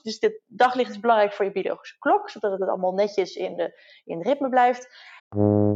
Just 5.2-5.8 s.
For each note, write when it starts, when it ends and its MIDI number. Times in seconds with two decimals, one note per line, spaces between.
5.35 5.72 44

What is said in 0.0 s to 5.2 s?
Dus dit daglicht is belangrijk voor je biologische klok, zodat het allemaal netjes in de, in het ritme blijft.